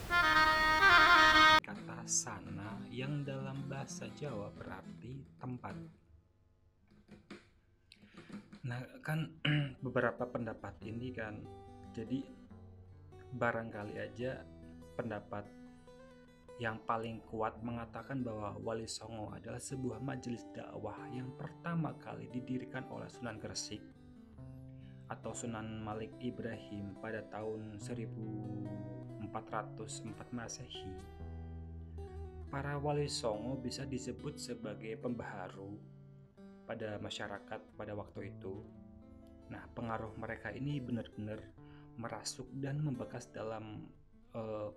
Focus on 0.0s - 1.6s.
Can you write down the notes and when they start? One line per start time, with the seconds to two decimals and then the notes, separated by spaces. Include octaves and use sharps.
0.11 F4
0.23 D#4
0.35 D#4
0.46 D#4
0.81 G4
0.89 F4
0.98 D#4
1.07 F4
1.16 D#4
1.34 D#4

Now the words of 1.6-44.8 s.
kata sana yang dalam bahasa Jawa berarti tempat. Nah, kan beberapa pendapat ini kan jadi barangkali aja pendapat yang paling kuat mengatakan bahwa Wali Songo adalah sebuah majelis dakwah yang pertama kali didirikan oleh Sunan Gresik atau Sunan Malik Ibrahim pada tahun 1404 Masehi. Para wali songo bisa disebut sebagai pembaharu pada masyarakat pada waktu itu. Nah, pengaruh mereka ini benar-benar merasuk dan membekas dalam uh,